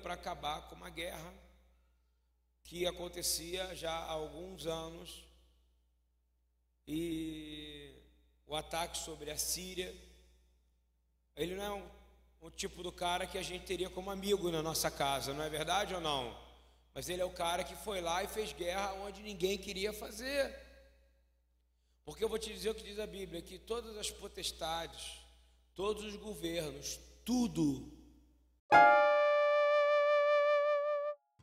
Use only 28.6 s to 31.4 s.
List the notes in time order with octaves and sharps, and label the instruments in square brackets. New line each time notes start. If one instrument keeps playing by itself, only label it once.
[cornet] D5 [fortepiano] F5 G#5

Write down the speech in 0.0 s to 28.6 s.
para acabar com uma guerra que acontecia já há alguns anos e o ataque sobre a Síria ele não é um, um tipo do cara que a gente teria como amigo na nossa casa, não é verdade ou não? Mas ele é o cara que foi lá e fez guerra onde ninguém queria fazer. Porque eu vou te dizer o que diz a Bíblia: que todas as potestades, todos os governos, tudo